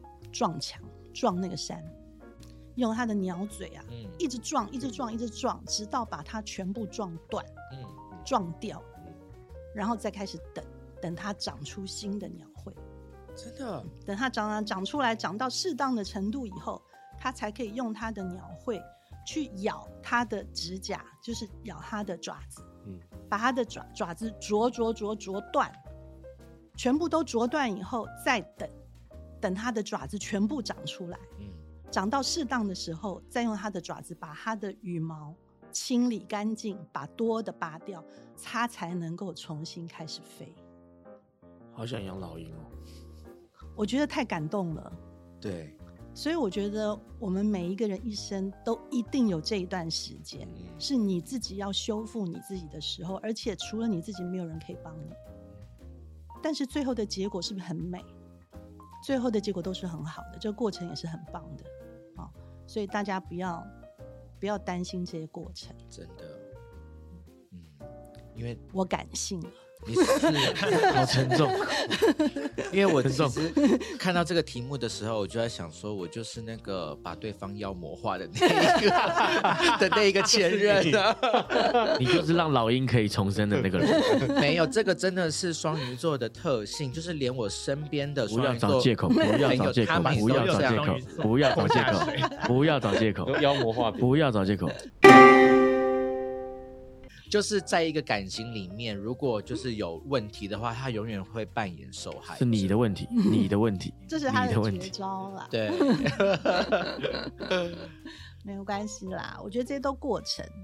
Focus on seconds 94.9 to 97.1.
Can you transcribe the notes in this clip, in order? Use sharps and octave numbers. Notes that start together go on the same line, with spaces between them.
C4 G4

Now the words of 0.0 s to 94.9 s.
撞墙，撞那个山，用他的鸟嘴啊，嗯。一直撞，一直撞，一直撞，直到把它全部撞断、嗯撞掉嗯，然后再开始等，等它长出新的鸟喙，真的，等它长长长出来，长到适当的程度以后，它才可以用它的鸟喙去咬它的指甲，就是咬它的爪子，嗯。把它的爪爪子啄啄啄啄断，全部都啄断以后，再等等它的爪子全部长出来，嗯长到适当的时候，再用它的爪子把它的羽毛清理干净，把多的拔掉，它才能够重新开始飞。好想养老鹰哦。我觉得太感动了。对，所以我觉得我们每一个人一生都一定有这一段时间，嗯是你自己要修复你自己的时候，而且除了你自己，没有人可以帮你。但是最后的结果是不是很美？最后的结果都是很好的，这个过程也是很棒的啊、所以大家不要不要担心这些过程，真的，嗯，因为我感性了。你是。好沉重，因为我重其实看到这个题目的时候，我就在想说，我就是那个把对方妖魔化的那一个的那一个前任啊。你就是让老鹰可以重生的那个人。没有，这个真的是双鱼座的特性，就是连我身边的不要双鱼座找借口，不要找借口，不要找借口，不要找借口，不要找借口，妖魔化，不要找借口。